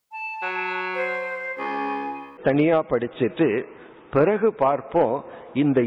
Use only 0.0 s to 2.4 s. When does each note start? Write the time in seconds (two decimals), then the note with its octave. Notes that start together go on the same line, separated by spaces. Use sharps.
0.12 A5
0.42 F#3
0.95 C5
1.58 C#2 G#5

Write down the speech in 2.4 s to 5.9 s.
தனியா படிச்சுட்டு பிறகு பார்ப்போம் இந்த